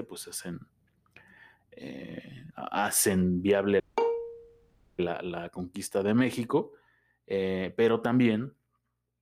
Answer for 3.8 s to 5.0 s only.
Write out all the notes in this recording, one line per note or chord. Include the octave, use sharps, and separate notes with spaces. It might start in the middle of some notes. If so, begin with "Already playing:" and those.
A#4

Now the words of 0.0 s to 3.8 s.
pues hacen, eh, hacen viable